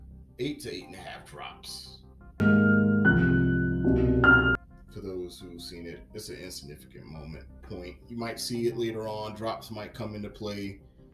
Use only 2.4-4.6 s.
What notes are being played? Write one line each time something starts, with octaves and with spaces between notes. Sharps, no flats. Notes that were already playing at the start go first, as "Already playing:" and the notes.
Already playing: G#2 D#3 G3 A#3 F6
C2 C3 F3 F#6
C2 B2 G3
F6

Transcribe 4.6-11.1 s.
for those who've seen it, it's an insignificant moment point. You might see it later on. Drops might come into play